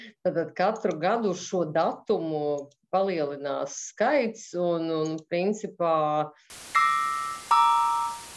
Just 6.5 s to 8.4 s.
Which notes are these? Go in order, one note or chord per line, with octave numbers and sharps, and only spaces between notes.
D6 E6 A#6 C7
A#5 D6 E6